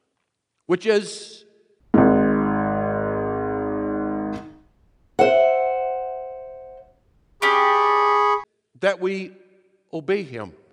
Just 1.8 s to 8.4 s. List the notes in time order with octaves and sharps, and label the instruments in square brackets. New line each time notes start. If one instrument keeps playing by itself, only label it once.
[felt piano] G#1 G#2
[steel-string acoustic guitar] C5 E5 F#5
[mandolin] C#4 D4 G4 [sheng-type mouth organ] G#4 B5 C#6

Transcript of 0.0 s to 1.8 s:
which is